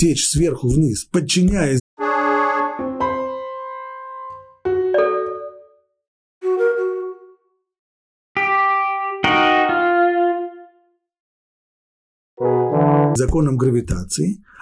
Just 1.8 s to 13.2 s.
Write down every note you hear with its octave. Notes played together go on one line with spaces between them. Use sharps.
D4 G#4 C#5 A5 C#6
C4
C5 B5
F#4
A4 D5
F#4
A#4
F#4
G4
D#4 F#4 A#4 G5
F4
B2 F#4 G#4 A#4 B4
D3 E3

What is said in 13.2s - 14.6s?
законам гравитации,